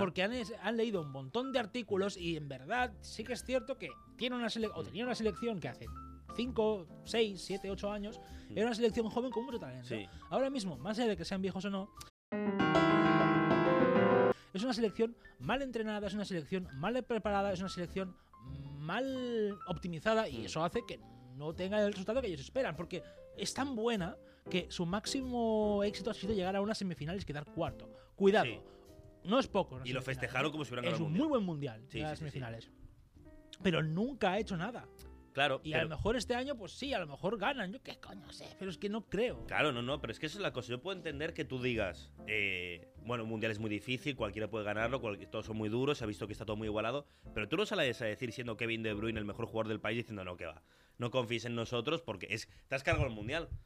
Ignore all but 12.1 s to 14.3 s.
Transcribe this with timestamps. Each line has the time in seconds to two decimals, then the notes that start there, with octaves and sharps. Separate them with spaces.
12.32 G#3
12.46 G3
12.59 D#3 F#3
12.75 E4
12.90 E3 G#3
13.05 D#3
13.20 E3 E4
13.35 D#3
13.50 F3 E4
13.65 C4
13.80 F#3 B3
13.95 A#2 G3
14.10 G3 B3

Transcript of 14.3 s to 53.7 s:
es una selección mal entrenada, es una selección mal preparada, es una selección mal optimizada Mm. y eso hace que no tenga el resultado que ellos esperan, porque es tan buena que su máximo éxito ha sido llegar a unas semifinales y quedar cuarto. Cuidado, Sí. no es poco. Y lo festejaron como si hubieran Es ganado un el muy buen mundial Sí, las semifinales. Pero nunca ha hecho nada. Claro, Y a lo mejor este año, pues sí, a lo mejor ganan. Yo qué coño sé, pero es que no creo. Claro, no, no, pero es que esa es la cosa. Yo puedo entender que tú digas, eh, bueno, un mundial es muy difícil, cualquiera puede ganarlo, cual- todos son muy duros, se ha visto que está todo muy igualado, pero tú no sales a decir siendo Kevin De Bruyne el mejor jugador del país diciendo no, que va. No confíes en nosotros porque es te has cargado el mundial.